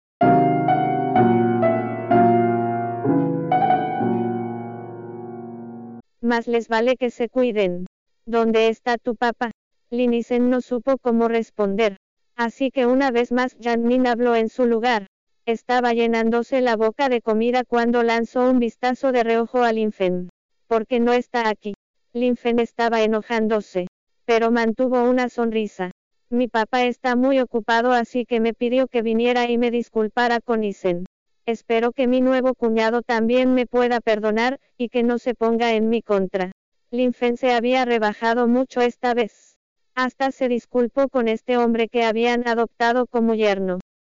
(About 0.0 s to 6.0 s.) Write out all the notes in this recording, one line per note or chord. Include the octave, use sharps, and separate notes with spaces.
C3 D#3 F#3 F5
F#5
A#2 F#3 F#5
E5
A#2 F#3 F5
C#3 E3
F#5
G5
F#5
A#2 F#3